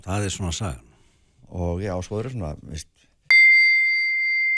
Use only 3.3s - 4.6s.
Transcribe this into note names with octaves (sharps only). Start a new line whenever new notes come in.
C7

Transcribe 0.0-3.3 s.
það er svona sagan. Og já, svo eru svona veist,